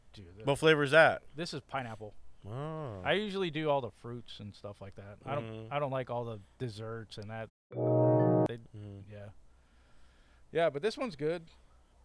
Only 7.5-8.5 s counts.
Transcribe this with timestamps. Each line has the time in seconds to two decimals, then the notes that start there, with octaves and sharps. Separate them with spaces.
7.72 B2 F#3 A#3 D#4 G#4
7.87 B2
8.04 C#3
8.20 F3